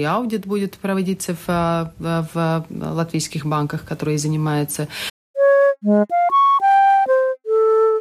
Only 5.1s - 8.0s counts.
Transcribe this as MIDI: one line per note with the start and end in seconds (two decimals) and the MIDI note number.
5.37 5.70 73
5.84 6.03 56
6.11 6.29 77
6.31 6.57 85
6.61 7.07 79
7.07 7.31 72
7.46 7.97 69